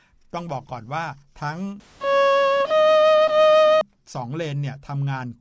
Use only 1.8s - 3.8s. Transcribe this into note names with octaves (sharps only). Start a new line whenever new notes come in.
C#5
D#5
D#5